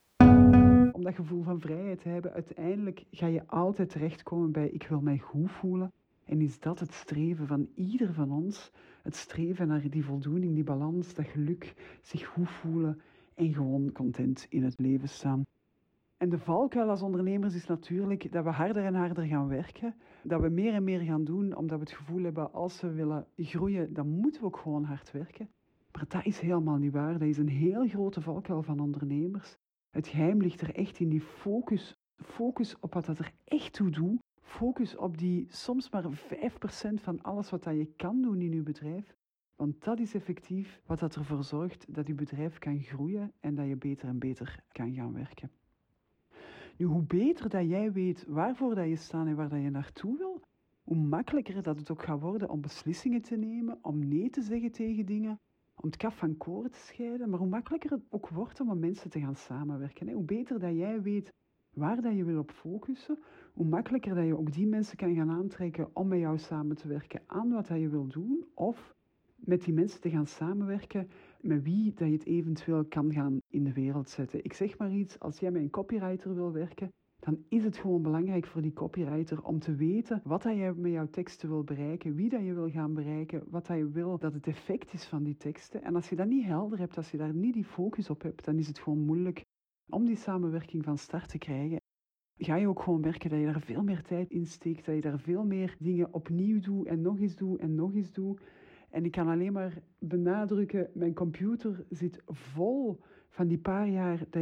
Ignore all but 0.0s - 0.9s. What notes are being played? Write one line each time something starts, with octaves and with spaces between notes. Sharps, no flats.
G#1 F#2 C#3 B3
B3